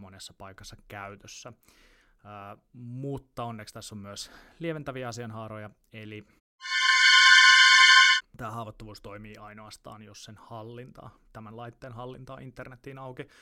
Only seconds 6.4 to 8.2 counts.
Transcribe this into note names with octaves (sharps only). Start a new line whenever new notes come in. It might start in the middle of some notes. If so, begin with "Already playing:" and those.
C6 F#6 G6 A6 C#7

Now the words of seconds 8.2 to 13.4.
tämä haavoittuvuus toimii ainoastaan, jos sen hallintaa, tämän laitteen hallintaa internettiin auki.